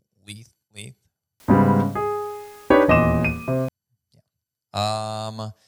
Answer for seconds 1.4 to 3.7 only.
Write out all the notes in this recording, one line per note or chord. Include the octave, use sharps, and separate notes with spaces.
G#2 C#3 G3 B3
G#4
D4 D#4 G4 B4 C#5
D#1 E2 D#5 C6 D6 E7
D#7
C3